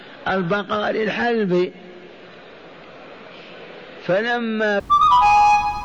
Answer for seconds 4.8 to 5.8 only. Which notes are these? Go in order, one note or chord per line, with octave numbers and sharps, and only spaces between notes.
D6
D#6
B5
G#5